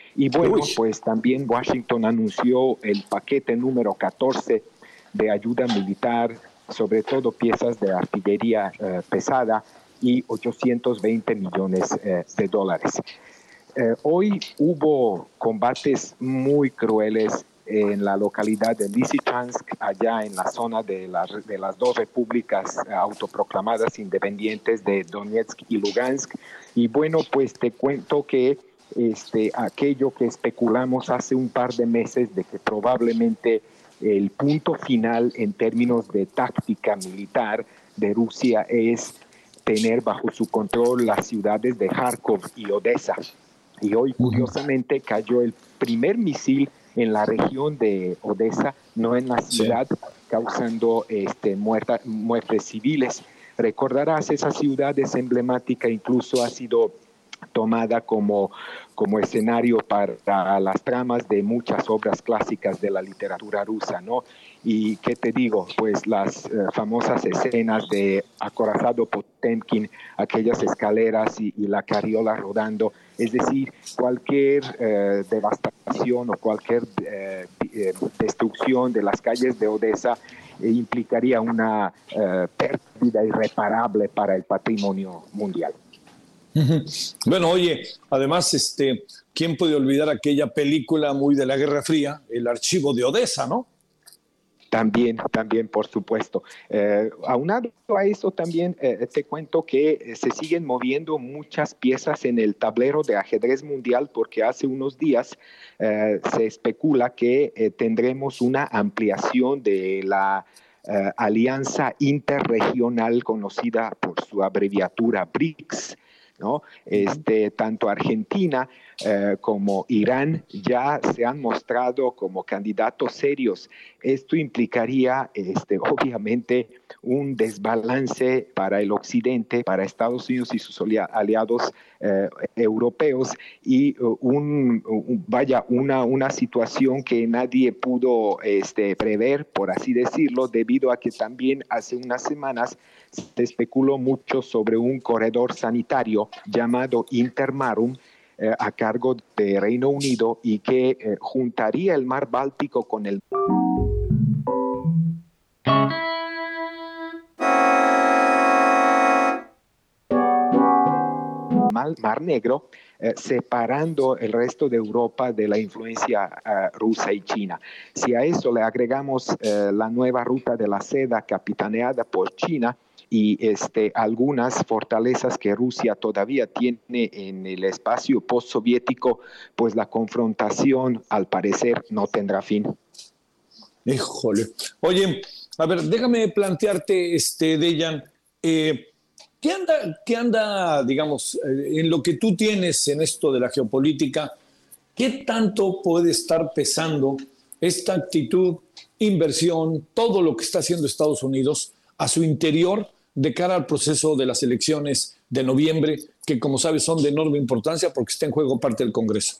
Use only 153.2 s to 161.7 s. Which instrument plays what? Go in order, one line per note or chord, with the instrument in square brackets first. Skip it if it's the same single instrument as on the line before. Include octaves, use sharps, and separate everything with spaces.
[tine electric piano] G4 F5 D6
F#3 A#3 C4 D#4 F#5 A#5
A#1 D#2 G#2 F#4 G#4
B2 D3 D#3 G#3 A3
C4 G4 B4 C#5 A5 B5
D#3 E3
[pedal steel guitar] C#3 G#3 E5 C#6
E4
[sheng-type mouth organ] A#3 C4 C#4 E4 F#4 D#6
[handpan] B3 G4 G#4 C#5 D5
B3 C#4 F#4 G4 B4
D#3 C5
F3 F#3 G#3 A3 B3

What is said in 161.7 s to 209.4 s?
mar, Negro, eh, separando el resto de Europa de la influencia rusa y china. Si a eso le agregamos la nueva ruta de la seda capitaneada por China, y este, algunas fortalezas que Rusia todavía tiene en el espacio postsoviético, pues la confrontación al parecer no tendrá fin. Híjole. Oye, a ver, déjame plantearte, este, Dejan, eh, ¿qué, anda, ¿qué anda, digamos, eh, en lo que tú tienes en esto de la geopolítica? ¿Qué tanto puede estar pesando esta actitud, inversión, todo lo que está haciendo Estados Unidos a su interior de cara al proceso de las elecciones de noviembre, que como sabes son de enorme importancia porque está en juego parte del Congreso.